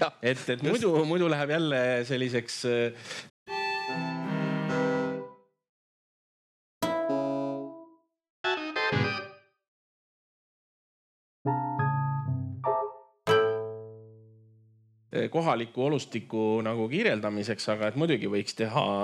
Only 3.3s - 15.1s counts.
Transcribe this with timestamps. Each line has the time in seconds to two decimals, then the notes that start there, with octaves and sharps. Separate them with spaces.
3.49 G4 A5
3.89 C3 E3
4.25 D#3 G3
4.69 C3 B4
6.82 E4
7.09 C#3
8.44 F#4 E5 G#5 A5
8.57 D#4
8.76 G4 A4 C5 D#5
8.92 G#2 B2 D3 G#3
9.04 G4 D5 D#6
11.45 C3 D4 G#4 F5 A5 A#5
11.79 A2 C#3 A5 D#6 G#6
12.26 G2 C3
12.64 G#4 C5 E5 A5 A#5 D6
13.27 A2 E4 G5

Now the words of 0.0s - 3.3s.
et, et muidu, muidu läheb jälle selliseks eh,